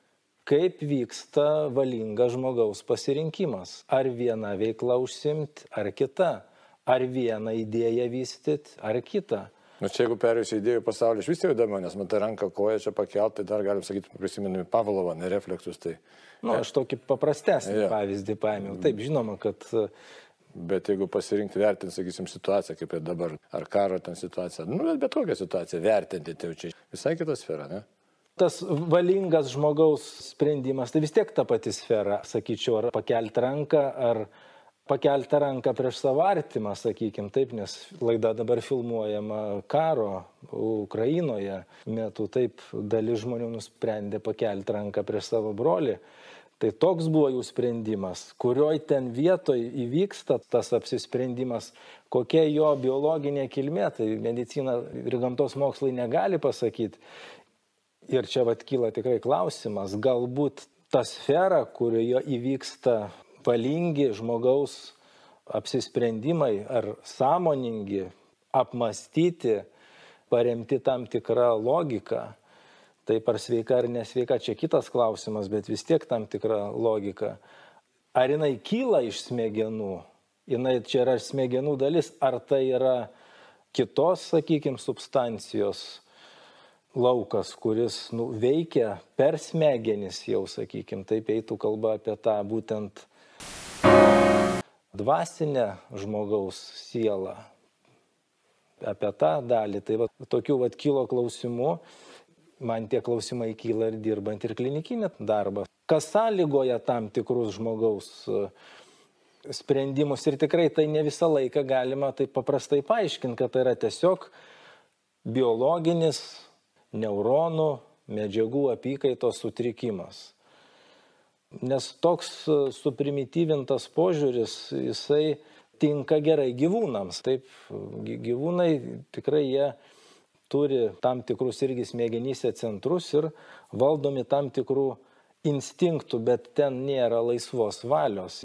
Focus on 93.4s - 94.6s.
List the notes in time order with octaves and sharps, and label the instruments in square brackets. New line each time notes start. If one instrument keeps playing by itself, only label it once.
[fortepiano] B1 G#2 C#4 D#4 F4 F#4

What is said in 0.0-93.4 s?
Kaip vyksta valingas žmogaus pasirinkimas? Ar viena veikla užsimti, ar kita? Ar vieną idėją vystyti, ar kitą? Nu čia jeigu perėjus idėjų pasaulį, iš vis jau įdomu, nes matai ranką koją čia pakelt, tai dar galim sakyti, prisiminami Pavlovą, ne refleksus. Tai... Nu, aš tokį paprastesnį ja. pavyzdį paėmiau. Taip, žinoma, kad... Bet jeigu pasirinkti vertinti, sakysim, situaciją, kaip ir dabar, ar karo ten situacija, nu, bet, bet kokią situaciją vertinti, tai jau čia visai kita sfera, ne? Tas valingas žmogaus sprendimas, tai vis tiek ta pati sfera, sakyčiau, ar pakelti ranką, ar pakelti ranką prieš savo artimą, sakykim taip, nes laida dabar filmuojama karo Ukrainoje metu, taip dalis žmonių nusprendė pakelti ranką prieš savo brolį. Tai toks buvo jų sprendimas, kurioj ten vietoj įvyksta tas apsisprendimas, kokia jo biologinė kilmė, tai medicina ir gamtos mokslai negali pasakyti. Ir čia vad kyla tikrai klausimas, galbūt ta sfera, kurioje įvyksta valingi žmogaus apsisprendimai ar sąmoningi, apmastyti, paremti tam tikrą logiką. Taip ar sveika ar nesveika, čia kitas klausimas, bet vis tiek tam tikra logika. Ar jinai kyla iš smegenų, jinai čia yra smegenų dalis, ar tai yra kitos, sakykime, substancijos laukas, kuris nu, veikia per smegenis jau, sakykime, taip eitų kalba apie tą būtent